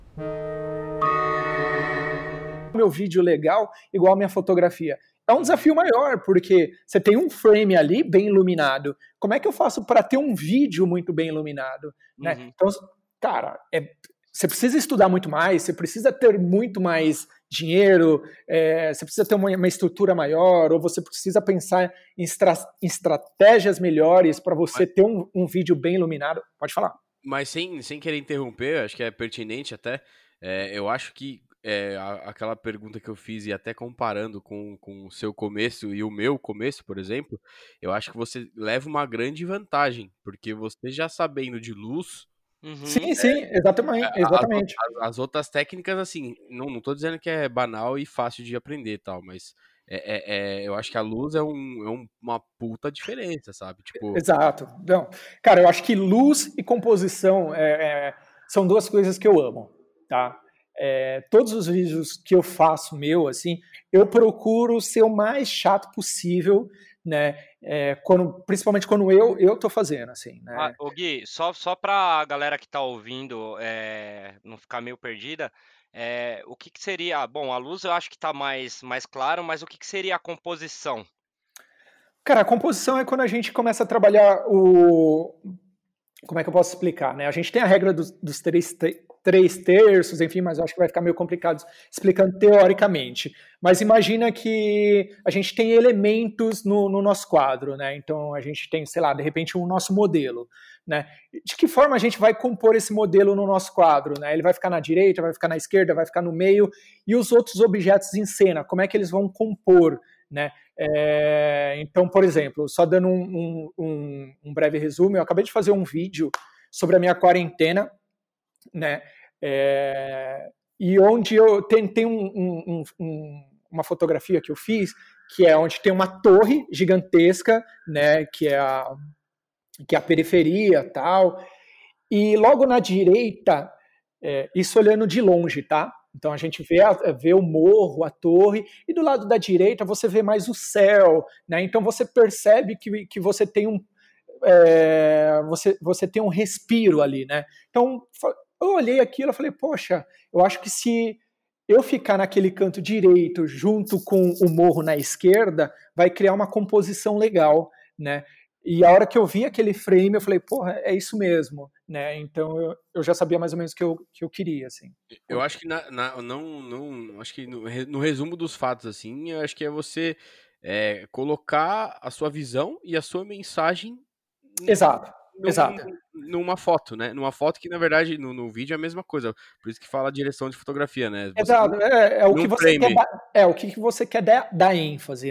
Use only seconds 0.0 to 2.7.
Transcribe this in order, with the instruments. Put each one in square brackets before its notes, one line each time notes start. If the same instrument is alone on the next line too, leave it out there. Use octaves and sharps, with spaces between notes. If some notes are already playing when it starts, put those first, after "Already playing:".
[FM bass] D#3 [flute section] D#4 A4 D#5
[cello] D3 F#4 [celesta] C#6 D#6